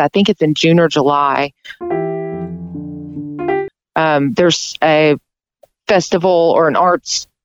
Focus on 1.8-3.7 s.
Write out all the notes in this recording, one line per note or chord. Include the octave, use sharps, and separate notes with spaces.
F4
E3 E4 G4
F2
D3
D3
F4
G4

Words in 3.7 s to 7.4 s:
Um, there's a festival or an arts